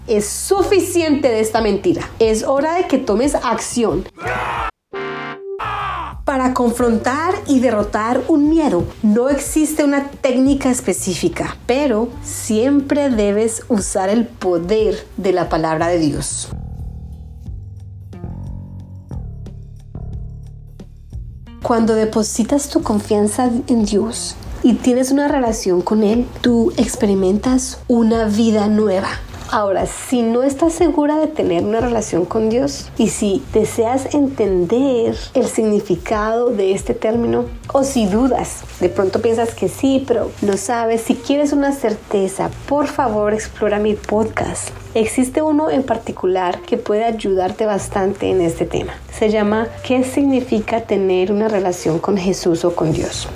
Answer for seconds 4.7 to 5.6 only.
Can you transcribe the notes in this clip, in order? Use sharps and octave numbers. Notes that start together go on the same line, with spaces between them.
D3 A#3 C4 G4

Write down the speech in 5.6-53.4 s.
Para confrontar y derrotar un miedo no existe una técnica específica, pero siempre debes usar el poder de la palabra de Dios. Cuando depositas tu confianza en Dios y tienes una relación con Él, tú experimentas una vida nueva. Ahora, si no estás segura de tener una relación con Dios y si deseas entender el significado de este término o si dudas, de pronto piensas que sí, pero no sabes, si quieres una certeza, por favor explora mi podcast. Existe uno en particular que puede ayudarte bastante en este tema. Se llama ¿Qué significa tener una relación con Jesús o con Dios?